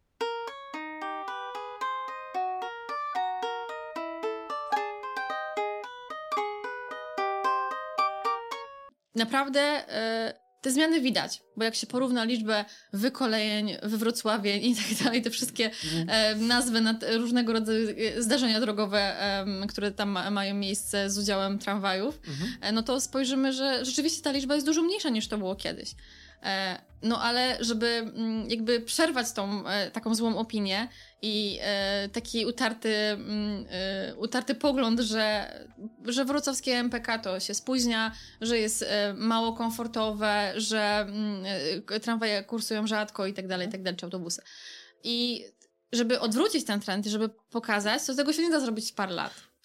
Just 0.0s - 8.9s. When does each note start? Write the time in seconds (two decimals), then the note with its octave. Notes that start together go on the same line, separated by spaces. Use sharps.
0.21 A#4
0.47 C#5
0.74 D#4
1.01 G4
1.28 B4
1.55 G#4
1.81 C5
2.08 D#5
2.34 F#4
2.62 A#4
2.89 D5
3.15 F#4 A#5
3.42 A#4
3.69 D#5
3.96 E4
4.23 A4
4.50 D5
4.72 G#5
4.76 G#4 A5
5.03 C5
5.16 G5
5.30 D#5
5.57 G#4
5.84 B4
6.10 D#5
6.32 D6
6.37 G#4 C#6
6.64 B4
6.91 D#5
7.18 G4
7.44 C5
7.71 D#5
7.98 G4 D6
8.25 A#4 D6
8.51 C#5 C#6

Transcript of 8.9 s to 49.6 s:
naprawdę te zmiany widać, bo jak się porówna liczbę wykolejeń, wywrocławień i tak dalej, te wszystkie mhm. e, nazwy na różnego rodzaju e, zdarzenia drogowe, e, które tam mają miejsce z udziałem tramwajów, mhm. e, no to spojrzymy, że rzeczywiście ta liczba jest dużo mniejsza niż to było kiedyś. E, no ale żeby mm, jakby przerwać tą e, taką złą opinię i e, taki utarty, mm, utarty pogląd, że, że wrocławskie MPK to się spóźnia, że jest mało komfortowe, że mm, tramwaje kursują rzadko i tak dalej, i tak dalej, czy autobusy. I żeby odwrócić ten trend żeby pokazać, to tego się nie da zrobić w parę lat.